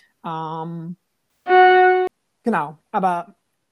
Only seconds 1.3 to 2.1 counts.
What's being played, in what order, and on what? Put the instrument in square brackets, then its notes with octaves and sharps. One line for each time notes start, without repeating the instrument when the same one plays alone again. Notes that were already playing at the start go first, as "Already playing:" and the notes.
[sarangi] F#4